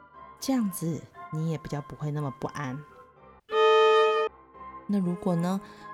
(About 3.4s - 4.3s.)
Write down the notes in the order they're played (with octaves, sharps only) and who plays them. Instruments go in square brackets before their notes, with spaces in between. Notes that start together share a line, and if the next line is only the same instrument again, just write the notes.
[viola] A4 D#5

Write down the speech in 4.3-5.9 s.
那如果呢，